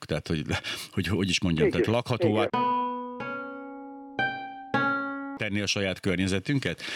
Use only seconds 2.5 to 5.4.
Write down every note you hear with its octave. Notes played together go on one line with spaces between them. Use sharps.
B3
C#4
G5
C#4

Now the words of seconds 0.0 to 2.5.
Tehát, hogy hogy, hogy is mondjam, igen, tehát lakhatóvá igen.